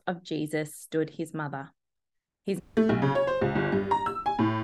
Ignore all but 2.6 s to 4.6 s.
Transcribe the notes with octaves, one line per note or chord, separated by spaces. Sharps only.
A3
B1
C#3
C#5
C5
C#2
G1
G2
A#5
E6
G#5
A2